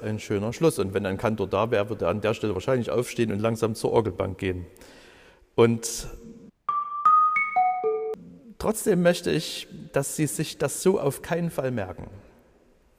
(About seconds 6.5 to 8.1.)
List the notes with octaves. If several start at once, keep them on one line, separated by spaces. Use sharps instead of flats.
D6
D#6
C#7
F#5
A4